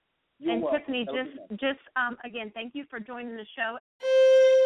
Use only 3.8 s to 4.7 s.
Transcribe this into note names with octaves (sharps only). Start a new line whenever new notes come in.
C5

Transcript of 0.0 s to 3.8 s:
You're and welcome. Tiffany, Have a just just um, again, thank you for joining the show.